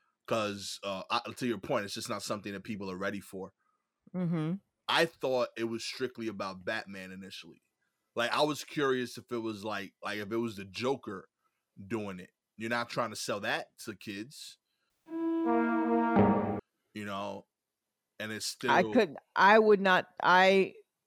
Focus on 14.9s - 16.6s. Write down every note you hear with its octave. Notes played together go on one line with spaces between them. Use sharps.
E4
A#3
A#3
G#2 G3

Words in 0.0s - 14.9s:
because uh I, to your point it's just not something that people are ready for Mm-hmm. I thought it was strictly about Batman initially like I was curious if it was like like if it was the Joker doing it you're not trying to sell that to kids